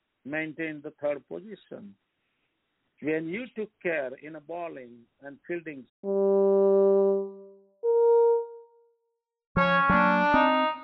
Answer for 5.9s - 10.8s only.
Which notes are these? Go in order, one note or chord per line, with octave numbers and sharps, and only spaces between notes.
G3
A#4
F3 C#4 C#5
F#3 A#3 D4
C4 D#4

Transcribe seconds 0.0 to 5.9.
maintained the third position. When you took care in a bowling and fielding